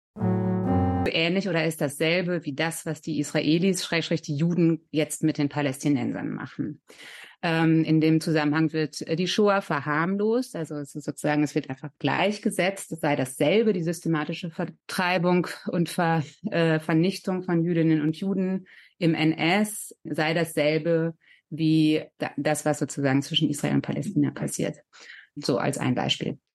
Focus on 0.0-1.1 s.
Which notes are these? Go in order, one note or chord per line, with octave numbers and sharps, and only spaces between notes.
A2 F#3
F#2 C4